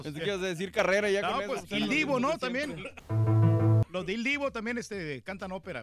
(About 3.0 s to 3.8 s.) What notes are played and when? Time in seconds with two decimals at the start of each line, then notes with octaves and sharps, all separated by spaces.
3.09 A2
3.26 A2
3.42 E3
3.59 A2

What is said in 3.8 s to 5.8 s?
Los de Il Divo también este, cantan ópera.